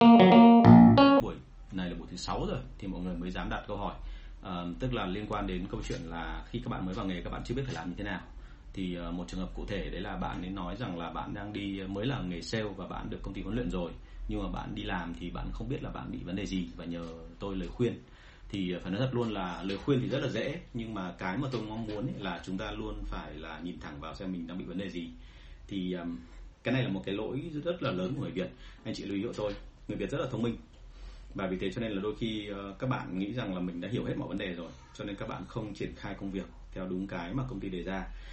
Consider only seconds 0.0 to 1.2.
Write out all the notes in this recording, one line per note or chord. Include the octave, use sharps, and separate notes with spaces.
A#3
F#3
A#3
A#1
C#4